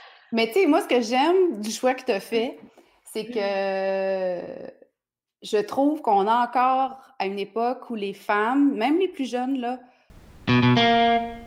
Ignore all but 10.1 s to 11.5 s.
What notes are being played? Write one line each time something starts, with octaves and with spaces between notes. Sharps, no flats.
B2
B2
A#3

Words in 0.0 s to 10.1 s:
Mais tu sais, moi, ce que j'aime du choix que tu as fait, c'est que je trouve qu'on a encore à une époque où les femmes, même les plus jeunes, là,